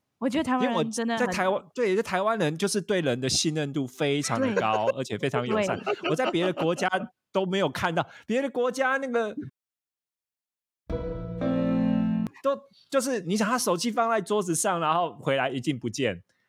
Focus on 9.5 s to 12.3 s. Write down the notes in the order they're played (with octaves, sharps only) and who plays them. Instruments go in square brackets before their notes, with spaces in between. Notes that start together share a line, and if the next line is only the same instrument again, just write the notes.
[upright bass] A#1 F3 [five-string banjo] E4 B4
[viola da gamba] A3 [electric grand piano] C4 [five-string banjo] E4 D5